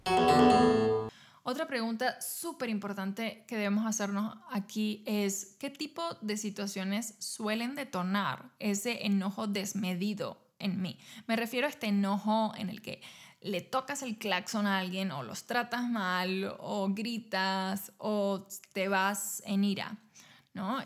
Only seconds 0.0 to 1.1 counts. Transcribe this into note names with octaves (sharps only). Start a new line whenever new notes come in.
F#3
E2
D3
E2
A2